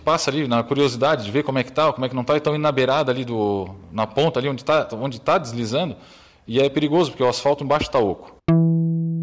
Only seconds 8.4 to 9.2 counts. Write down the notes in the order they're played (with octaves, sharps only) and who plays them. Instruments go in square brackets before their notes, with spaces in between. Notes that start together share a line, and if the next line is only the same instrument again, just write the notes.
[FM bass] E3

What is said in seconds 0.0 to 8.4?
passa ali na curiosidade de ver como é que tá, como é que não tá, e estão indo na beirada ali do, na ponta ali onde está onde tá deslizando, e é perigoso porque o asfalto embaixo está oco.